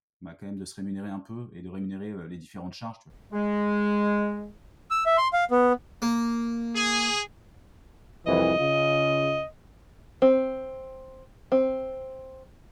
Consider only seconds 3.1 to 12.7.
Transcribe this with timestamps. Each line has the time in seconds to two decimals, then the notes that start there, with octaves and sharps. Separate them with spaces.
3.32 G#3
4.91 E6
5.06 E5
5.17 C6
5.33 F5
5.51 B3
6.02 A#3
6.75 G#4
8.27 C2 F2 E3 D#5
8.59 C#3 F4
10.22 C4
11.52 C4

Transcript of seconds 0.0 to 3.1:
bah, quand même de se rémunérer un peu et de rémunérer les différentes charges, que